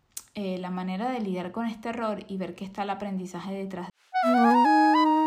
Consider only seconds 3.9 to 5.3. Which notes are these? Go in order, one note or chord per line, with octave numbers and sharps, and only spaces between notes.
F#5
B3 E5
A#3 F#5
G#5
B3 A#5
D#4 G#5
B5
A#5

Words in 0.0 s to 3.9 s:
eh, la manera de lidiar con este error y ver que está el aprendizaje detrás